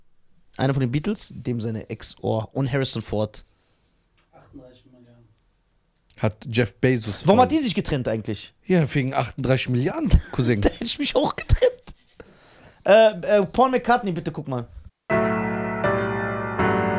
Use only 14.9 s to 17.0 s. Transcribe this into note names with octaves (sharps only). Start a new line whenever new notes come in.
B1 A2 F#3 A3 E5
B1 A2 G3 D5
A1 G2 F#3 A3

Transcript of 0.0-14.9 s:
einer von den Beatles, dem seine Ex, oh, und Harrison Ford. 38 Milliarden. Hat Jeff Bezos. Warum hat die sich getrennt eigentlich? Ja, wegen 38 Milliarden, Cousin. Da hätte ich mich auch getrennt. Äh, äh, Paul McCartney, bitte guck mal.